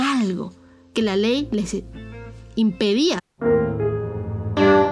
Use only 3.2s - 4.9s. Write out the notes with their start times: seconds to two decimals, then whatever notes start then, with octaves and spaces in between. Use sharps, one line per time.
3.41 D#2 A2 A#3 C4 A#4
3.80 A1 F2 G#2 G#4
4.57 G2 D4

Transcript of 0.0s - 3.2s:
algo que la ley les impedía